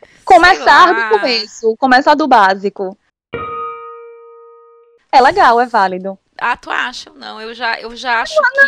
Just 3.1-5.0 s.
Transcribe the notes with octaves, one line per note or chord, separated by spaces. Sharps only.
A#4 D#6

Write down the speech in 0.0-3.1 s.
Começar do começo, começar do básico.